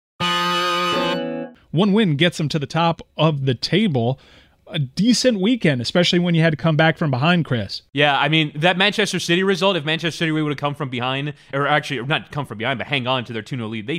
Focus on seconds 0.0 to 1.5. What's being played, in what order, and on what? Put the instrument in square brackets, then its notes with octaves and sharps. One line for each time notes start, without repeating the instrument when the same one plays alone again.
[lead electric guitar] F3 [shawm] D#6 [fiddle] F#6
[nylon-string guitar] E3 B3 C#4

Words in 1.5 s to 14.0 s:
One win gets them to the top of the table a decent weekend, especially when you had to come back from behind, Chris. Yeah, I mean, that Manchester City result, if Manchester City would have come from behind, or actually, not come from behind, but hang on to their 2 0 lead, they